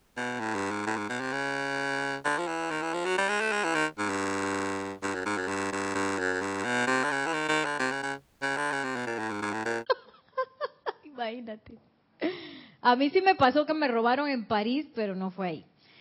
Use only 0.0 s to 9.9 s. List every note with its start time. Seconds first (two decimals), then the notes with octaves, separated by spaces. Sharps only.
0.17 B2
0.40 A2
0.55 G2
0.71 G#2
0.86 A2
0.97 G#2
1.09 B2
1.20 C3
1.32 C#3
2.25 D3
2.38 F3
2.47 E3
2.71 D#3
2.82 E3
2.94 F3
3.05 F#3
3.18 G3
3.29 G#3
3.40 A3
3.52 G#3
3.64 E3
3.75 D#3
3.98 G#2
4.09 G2
5.03 G2
5.14 F#2
5.26 G#2
5.38 F#2
5.48 G2
5.72 G2
5.95 G2
6.19 F#2
6.41 G2
6.64 B2
6.87 C3
7.04 D3
7.11 C#3
7.27 E3
7.33 D#3
7.49 D#3
7.65 D3
7.79 C3
7.92 C#3
8.03 C#3
8.42 C#3
8.57 D3
8.72 C#3
8.84 C3
8.96 B2
9.07 A#2
9.19 A2
9.30 G#2
9.42 G#2
9.53 A2
9.65 A#2